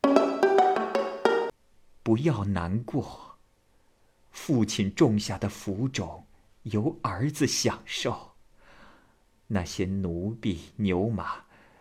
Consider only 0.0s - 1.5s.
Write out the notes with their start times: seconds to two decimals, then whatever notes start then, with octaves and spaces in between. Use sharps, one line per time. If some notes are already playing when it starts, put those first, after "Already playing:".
0.04 C#4
0.16 E5
0.43 G4
0.58 F#5
0.76 A3
0.95 C#5
1.25 A#4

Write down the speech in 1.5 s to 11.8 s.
不要难过，父亲种下的福种，由儿子享受。”那些奴婢、牛马，